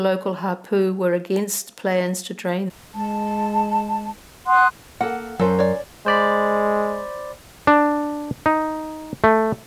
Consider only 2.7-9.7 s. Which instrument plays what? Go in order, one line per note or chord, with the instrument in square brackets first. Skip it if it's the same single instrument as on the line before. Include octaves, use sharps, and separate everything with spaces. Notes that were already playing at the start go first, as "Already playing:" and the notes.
[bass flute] G#3 [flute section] A5
[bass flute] F#5 [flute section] C6 D#6 F#6
[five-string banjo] A#3 A4 [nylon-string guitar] F#5
[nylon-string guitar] F#2 C5 [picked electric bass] F#3 [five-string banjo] A4
[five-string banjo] C#5 D5
[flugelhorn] G#3 [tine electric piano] C5 D5 B5
[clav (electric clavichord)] D4
D#4
A3